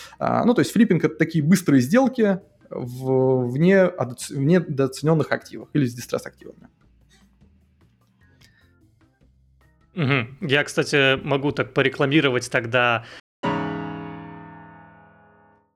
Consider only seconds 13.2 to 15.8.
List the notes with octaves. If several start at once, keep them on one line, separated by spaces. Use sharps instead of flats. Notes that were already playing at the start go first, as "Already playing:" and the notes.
E2 G#2 C#3 C#5 A#5 B5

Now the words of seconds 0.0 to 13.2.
А, ну, то есть флиппинг– это такие быстрые сделки в, вне, вне недооцененных активах или с дистресс-активами. Угу. Я, кстати, могу так порекламировать тогда